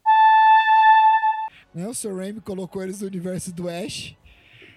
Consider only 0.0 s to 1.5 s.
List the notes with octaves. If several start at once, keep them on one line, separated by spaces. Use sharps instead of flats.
A5